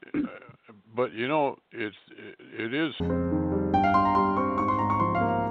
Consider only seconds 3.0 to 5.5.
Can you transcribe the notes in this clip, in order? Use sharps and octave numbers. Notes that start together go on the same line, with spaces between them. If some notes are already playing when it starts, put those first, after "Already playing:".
Already playing: F2 C#3 G#3
C4
D#3
G3
G2 G5
F5
G2 C6
A#5
G3 C6
C4 C#6
G#2 C#6
C6
G#2 A#5
C#6
F3 C6
F5
A#3
F5